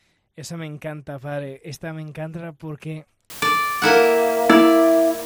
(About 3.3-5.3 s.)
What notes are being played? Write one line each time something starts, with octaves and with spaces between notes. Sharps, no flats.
D5
A#3 E4 F#5
E4 D5